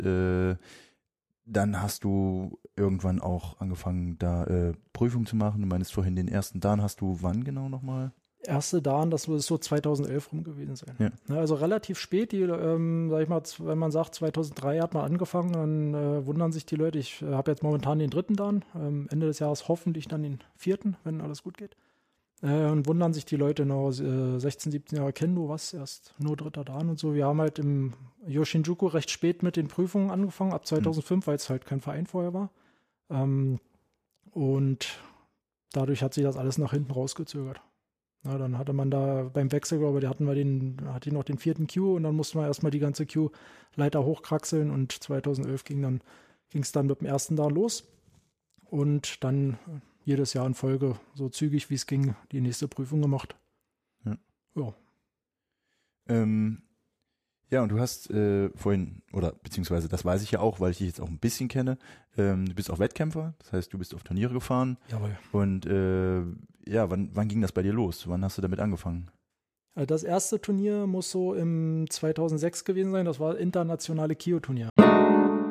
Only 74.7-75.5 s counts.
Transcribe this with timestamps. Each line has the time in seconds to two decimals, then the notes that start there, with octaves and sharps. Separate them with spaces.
74.79 G#3 A3 D4 D#4 F#4